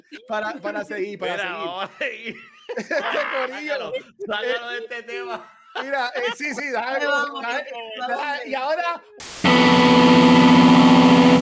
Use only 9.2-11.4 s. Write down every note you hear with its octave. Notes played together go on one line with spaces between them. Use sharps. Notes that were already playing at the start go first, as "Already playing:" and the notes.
F2 B3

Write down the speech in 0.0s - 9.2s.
para, para seguir, para seguir. este corillo. Sácalo de este tema. Mira, eh, sí, sí, y ahora